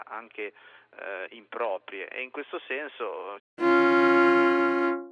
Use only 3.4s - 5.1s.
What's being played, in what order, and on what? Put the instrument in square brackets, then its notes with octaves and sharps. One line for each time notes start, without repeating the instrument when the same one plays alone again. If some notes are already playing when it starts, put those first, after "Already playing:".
[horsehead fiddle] C#4 F4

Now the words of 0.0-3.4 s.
anche eh, improprie. E in questo senso